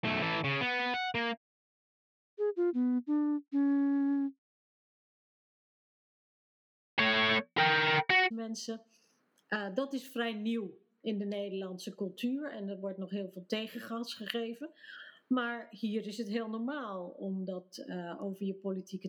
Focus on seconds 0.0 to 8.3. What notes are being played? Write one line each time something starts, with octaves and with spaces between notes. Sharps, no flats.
B1 A3
E3 A4
C#3
B3
F#5
A#3
G#4
F4
B3
D4
C#4
A3 C#5
A#4 G5
F#4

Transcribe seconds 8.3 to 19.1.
mensen. Eh, dat is vrij nieuw in de Nederlandse cultuur en er wordt nog heel veel tegengas gegeven. Maar hier is het heel normaal om dat eh, over je politieke